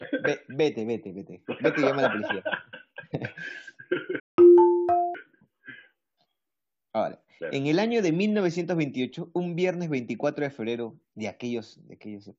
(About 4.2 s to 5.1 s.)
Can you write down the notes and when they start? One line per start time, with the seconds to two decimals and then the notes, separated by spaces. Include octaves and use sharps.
4.38 F4
4.58 A5
4.89 F5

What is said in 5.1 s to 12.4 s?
Ahora, en el año de 1928, un viernes 24 de febrero, de aquellos, de aquellos,